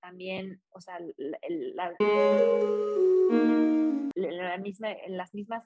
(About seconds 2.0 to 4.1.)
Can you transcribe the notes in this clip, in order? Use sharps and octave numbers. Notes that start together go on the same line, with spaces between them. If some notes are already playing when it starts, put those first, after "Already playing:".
Already playing: G#3
C#5
A#4
G#4
F#4
A#3 D#4
C#4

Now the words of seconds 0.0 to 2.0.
también, o sea, la,